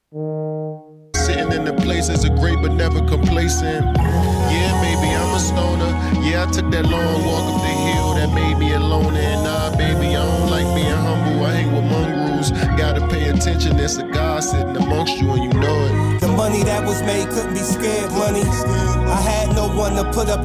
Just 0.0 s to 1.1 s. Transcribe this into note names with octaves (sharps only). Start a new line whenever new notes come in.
D#3